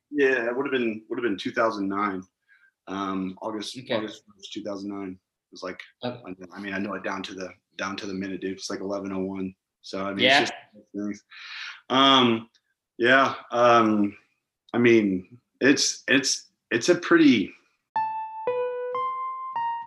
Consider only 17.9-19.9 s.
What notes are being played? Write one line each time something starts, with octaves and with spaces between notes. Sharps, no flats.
A5
B4
C6
A#5